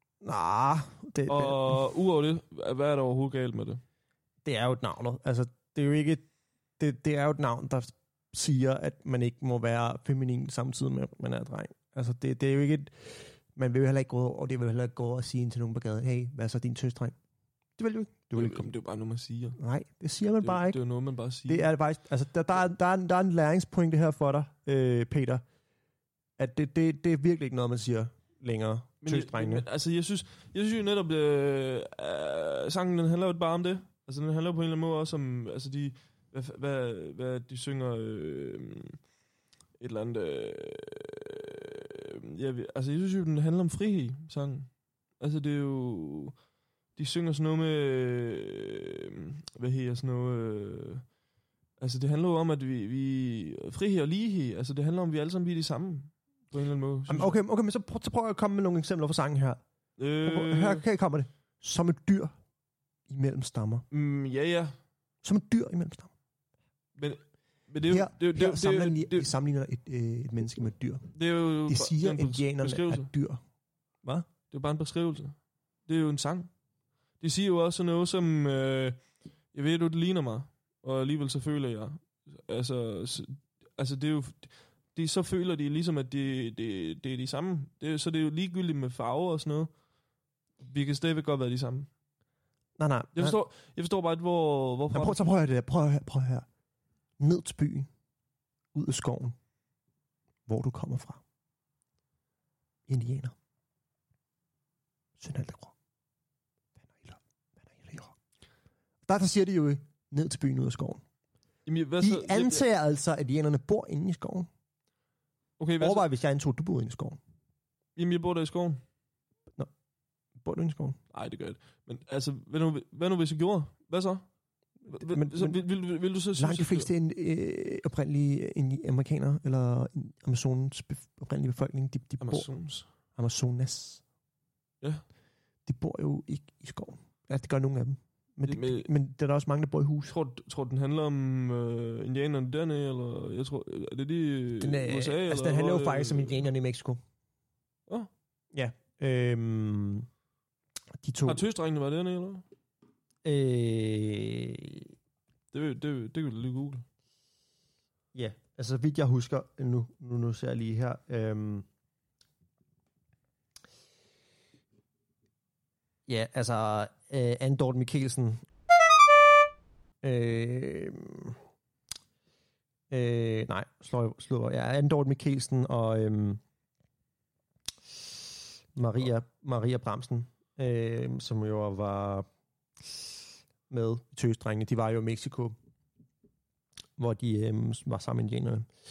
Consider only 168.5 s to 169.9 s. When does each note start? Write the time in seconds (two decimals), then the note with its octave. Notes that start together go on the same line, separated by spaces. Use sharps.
168.70 F5
168.80 E5
168.89 D#6
168.99 D6
169.08 D5